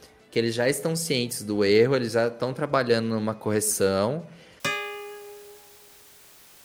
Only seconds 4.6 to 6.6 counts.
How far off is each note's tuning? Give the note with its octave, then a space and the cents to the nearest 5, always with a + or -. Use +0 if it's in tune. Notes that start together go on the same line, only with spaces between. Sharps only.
G#4 -15 D5 +0